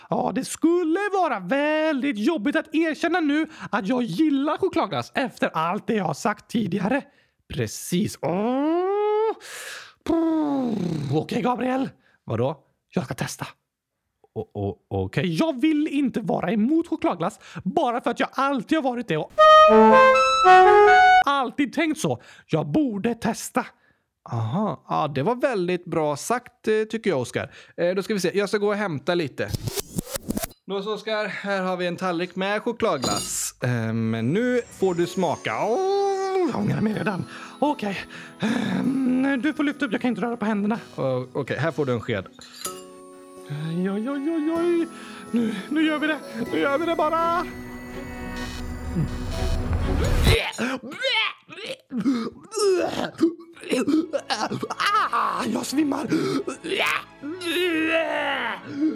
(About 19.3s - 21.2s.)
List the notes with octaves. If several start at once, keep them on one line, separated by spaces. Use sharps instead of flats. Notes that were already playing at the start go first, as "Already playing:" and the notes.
D#5
A3
C5
E6
F#4
G#4
F#5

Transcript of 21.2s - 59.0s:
alltid tänkt så. Jag borde testa. Aha, ja, det var väldigt bra sagt eh, tycker jag, Oskar. Eh, då ska vi se, jag ska gå och hämta lite. Då så Oskar, här har vi en tallrik med chokladglass. Men um, nu får du smaka. Oh, jag ångrar mig redan. Okej, okay. um, du får lyfta upp. Jag kan inte röra på händerna. Okej, okay, här får du en sked. Oj, oj, oj, oj. Nu, nu gör vi det. Nu gör vi det bara. Ah, jag svimmar.